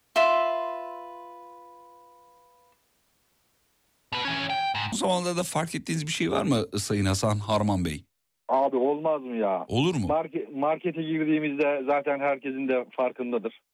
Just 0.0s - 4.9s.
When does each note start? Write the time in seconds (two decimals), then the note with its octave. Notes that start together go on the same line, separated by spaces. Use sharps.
0.16 F4 B4 E5 C6
4.12 B2 B4
4.25 E3 C#4
4.50 G5
4.75 G#2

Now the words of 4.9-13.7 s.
zamanlarda fark ettiğiniz bir şey var mı Sayın Hasan Harman Bey? Abi olmaz mı ya? Olur mu? Market, markete girdiğimizde zaten herkesin de farkındadır.